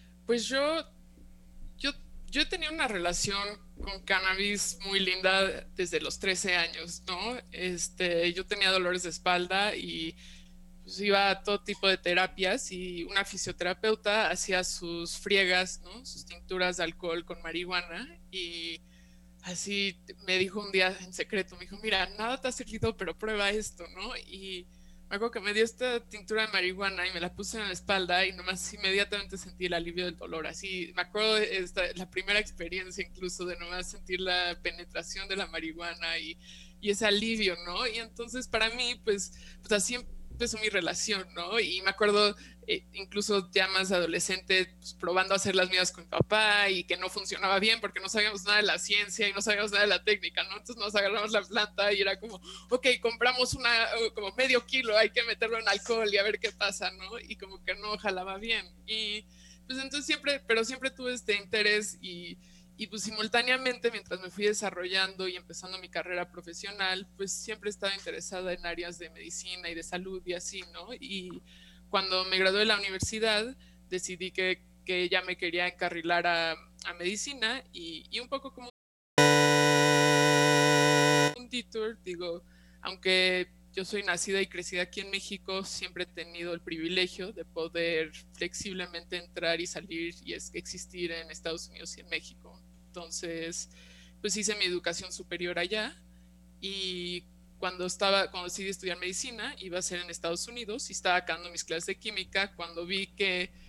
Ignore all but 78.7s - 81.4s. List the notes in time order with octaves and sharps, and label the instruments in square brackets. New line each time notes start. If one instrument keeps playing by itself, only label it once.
[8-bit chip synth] D3 B4 A#6